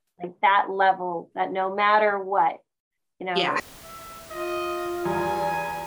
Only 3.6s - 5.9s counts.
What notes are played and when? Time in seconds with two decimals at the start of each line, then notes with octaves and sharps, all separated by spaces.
3.84 E5
4.30 F4 D#5
5.06 E2 G3 G#5